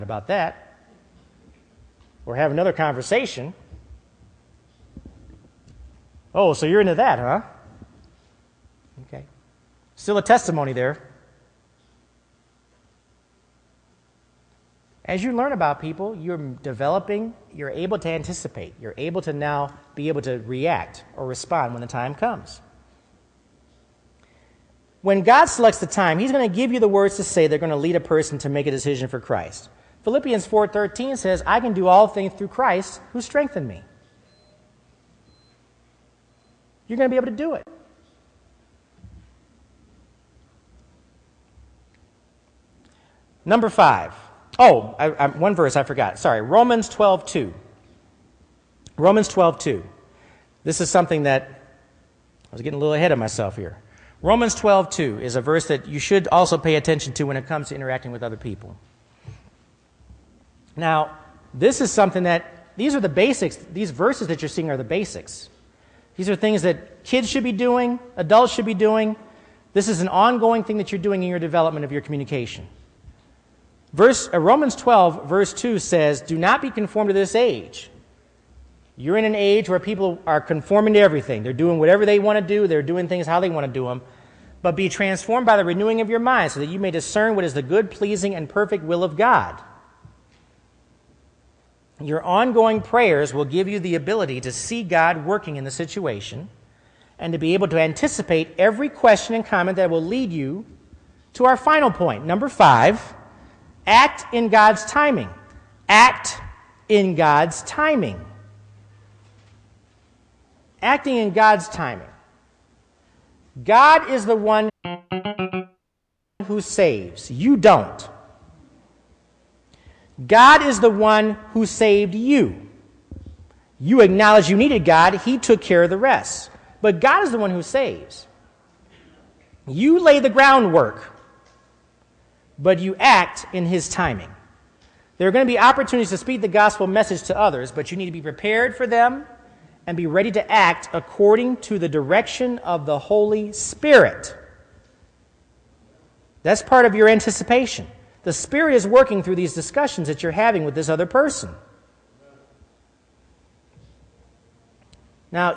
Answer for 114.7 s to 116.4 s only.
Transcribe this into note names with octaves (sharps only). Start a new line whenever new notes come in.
F3
F#3
G#3
F#3
F#3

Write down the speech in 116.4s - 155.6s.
who saves. You don't. God is the one who saved you. You acknowledge you needed God, He took care of the rest. But God is the one who saves. You lay the groundwork, but you act in His timing. There are going to be opportunities to speak the gospel message to others, but you need to be prepared for them and be ready to act according to the direction of the Holy Spirit. That's part of your anticipation. The Spirit is working through these discussions that you're having with this other person. Now,